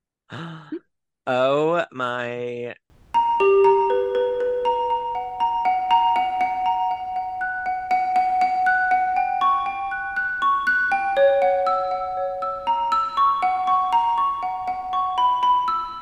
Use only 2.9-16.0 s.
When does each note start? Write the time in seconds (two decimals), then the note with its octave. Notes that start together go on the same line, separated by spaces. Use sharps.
3.14 A#5
3.40 G4
3.64 A#5
3.90 B4
4.15 B4
4.40 B4
4.65 A#5
4.90 A#5
5.15 F#5
5.40 A#5
5.65 F#5
5.91 A#5
6.16 F#5
6.41 F#5
6.66 A#5
6.91 F#5
7.16 F#5
7.41 F#6
7.66 F#5
7.91 F#5
8.16 F#5
8.41 F#5
8.66 F#6
8.91 F#5
9.17 G5
9.41 C#6
9.66 G5
9.91 F#6
10.16 F#6
10.42 C#6
10.67 F#6
10.92 G5
11.17 C#5
11.42 F#5
11.67 E6
11.91 F#5
12.17 C#5
12.42 E6
12.67 A#5
12.92 E6
13.17 C#6
13.42 F#5
13.67 C#6
13.93 A#5
14.18 C#6
14.43 F#5
14.68 F#5
14.93 C#6
15.18 B5
15.43 B5
15.68 E6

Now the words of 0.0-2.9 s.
oh my